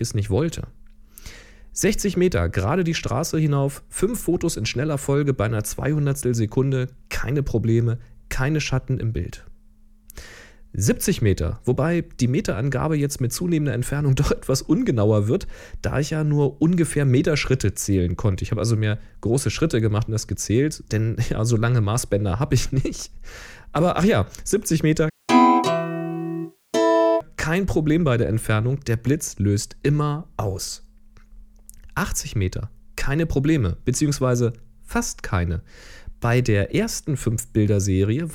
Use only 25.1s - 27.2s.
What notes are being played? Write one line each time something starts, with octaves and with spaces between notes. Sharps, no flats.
B3 C4 E4 G#4 F#5 G5
E3 F#4
E4 A4